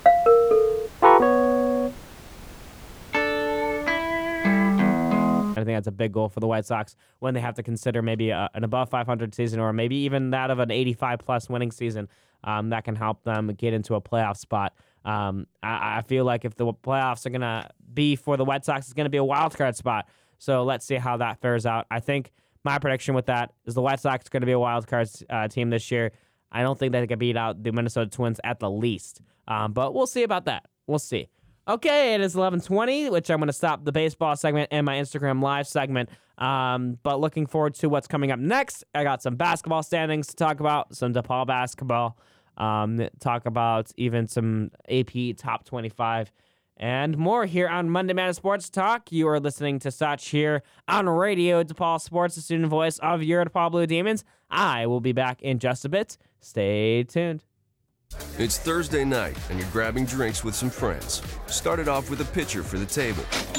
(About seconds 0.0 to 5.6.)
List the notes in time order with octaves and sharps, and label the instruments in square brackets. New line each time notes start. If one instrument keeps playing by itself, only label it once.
[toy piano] F5
A#4
A4
[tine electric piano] F4 G4 A4 B4 A#5 C#6
B3 C#5
[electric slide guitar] D4 [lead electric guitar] A4
[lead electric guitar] E4
[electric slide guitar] G3 A4
[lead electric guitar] E2
[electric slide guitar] G#3